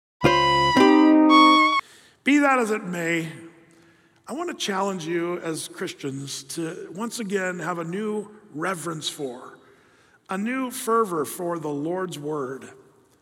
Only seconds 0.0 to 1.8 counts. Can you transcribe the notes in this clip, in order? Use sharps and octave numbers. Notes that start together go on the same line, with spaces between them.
C#2 F4 C5 B5
C4 D#4 G4
C#6